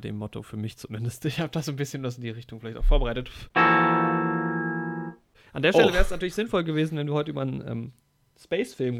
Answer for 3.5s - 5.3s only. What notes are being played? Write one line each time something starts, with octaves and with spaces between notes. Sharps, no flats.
E3 F3 A#3 F#4 A4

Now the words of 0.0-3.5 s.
dem Motto für mich zumindest. Ich habe das so ein bisschen das in die Richtung vielleicht auch vorbereitet.